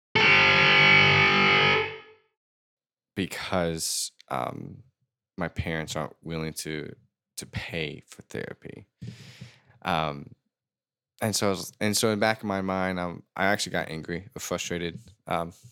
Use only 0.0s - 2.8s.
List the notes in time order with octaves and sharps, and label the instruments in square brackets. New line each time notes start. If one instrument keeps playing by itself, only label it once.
[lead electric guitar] G4 A4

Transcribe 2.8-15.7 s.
because um, my parents aren't willing to to pay for therapy." Um, and so, was, and so in the back of my mind, um, I actually got angry or frustrated. Um,